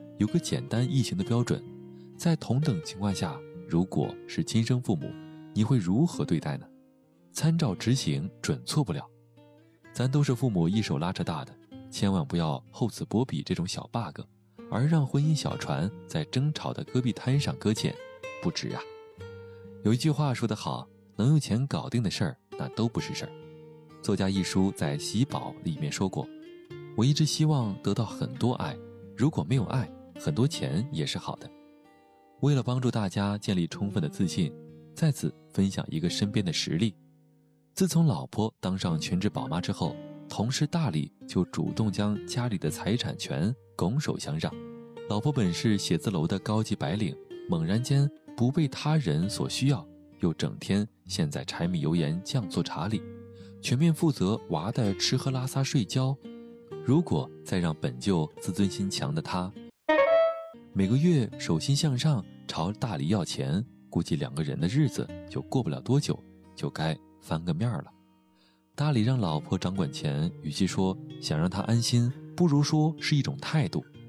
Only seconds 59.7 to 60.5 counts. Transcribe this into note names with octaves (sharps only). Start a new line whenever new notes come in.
D#4
C#5
E5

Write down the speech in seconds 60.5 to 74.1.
每个月手心向上朝大理要钱，估计两个人的日子就过不了多久，就该翻个面了。大理让老婆掌管钱，与其说想让她安心，不如说是一种态度。